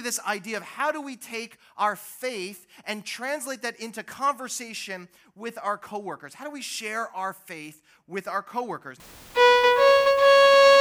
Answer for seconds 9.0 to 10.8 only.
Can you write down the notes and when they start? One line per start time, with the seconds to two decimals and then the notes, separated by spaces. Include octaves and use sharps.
9.36 B4
9.78 C#5
10.20 C#5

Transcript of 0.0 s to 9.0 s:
this idea of how do we take our faith and translate that into conversation with our coworkers? How do we share our faith with our coworkers?